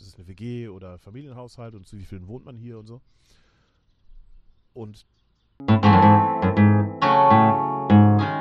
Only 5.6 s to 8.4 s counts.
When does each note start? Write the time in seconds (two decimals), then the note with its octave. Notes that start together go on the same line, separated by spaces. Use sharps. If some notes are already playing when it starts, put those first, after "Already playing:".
Already playing: C#3
5.68 A2
5.83 G#2 E3 A3 C4
5.93 F#2
6.02 G#2
6.42 F#2
6.57 G#2
7.02 C#3 F#3 A3 C#4 F#4
7.30 A2
7.90 G#2
8.19 D#3 G#3 C#4 G#4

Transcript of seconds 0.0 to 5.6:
Ist es eine WG oder Familienhaushalt und zu wie vielen wohnt man hier und so? Und